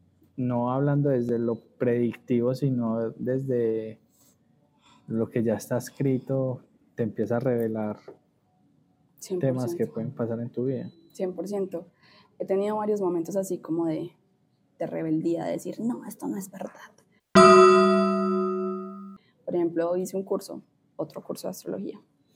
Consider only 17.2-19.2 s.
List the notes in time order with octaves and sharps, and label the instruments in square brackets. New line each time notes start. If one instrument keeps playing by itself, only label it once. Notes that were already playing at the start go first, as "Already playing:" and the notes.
[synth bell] G3 F#4 E5 D#6 E6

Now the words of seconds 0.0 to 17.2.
no hablando desde lo predictivo, sino desde lo que ya está escrito, te empieza a revelar temas que pueden pasar en tu vida. 100%. He tenido varios momentos así como de, de rebeldía, de decir, no, esto no es verdad.